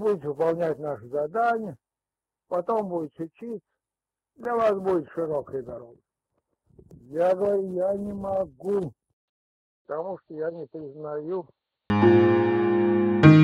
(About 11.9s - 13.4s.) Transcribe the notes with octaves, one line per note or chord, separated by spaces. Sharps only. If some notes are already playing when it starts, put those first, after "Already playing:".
Already playing: G#2
A#2
D#3